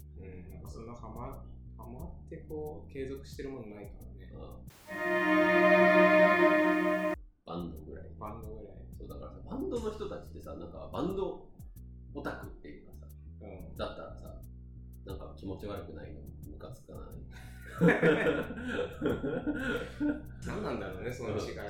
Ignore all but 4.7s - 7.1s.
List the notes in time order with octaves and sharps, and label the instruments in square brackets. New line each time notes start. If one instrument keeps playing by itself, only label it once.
[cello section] F#3 D#4 F4 D#5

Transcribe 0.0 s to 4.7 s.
うん。なんかそんなハマ、ハマってこう、継続してるものないからね。うん